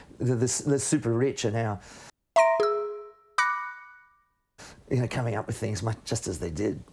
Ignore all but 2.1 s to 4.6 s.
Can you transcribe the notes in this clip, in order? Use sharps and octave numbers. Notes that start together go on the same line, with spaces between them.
E5 A#5 C6 A#6 D7
G#4 E6
B5 D6 F#6 A#6 C#7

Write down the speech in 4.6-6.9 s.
you know coming up with things much just as they did.